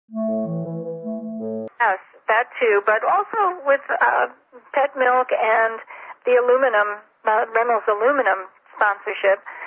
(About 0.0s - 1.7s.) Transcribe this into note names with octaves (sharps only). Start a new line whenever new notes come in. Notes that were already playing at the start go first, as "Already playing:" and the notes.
A3
A2
E3
E3
E3
A3
A3
A2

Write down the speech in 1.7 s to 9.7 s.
Yes, that too, but also with uh, Pet Milk and the aluminum, uh, Reynolds aluminum sponsorship.